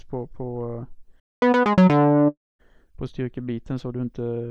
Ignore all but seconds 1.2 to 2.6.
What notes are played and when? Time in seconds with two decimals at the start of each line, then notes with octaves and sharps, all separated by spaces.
1.42 B3
1.54 B3
1.66 G#3
1.78 F#3
1.90 D3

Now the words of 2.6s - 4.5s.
på styrkebiten så du inte,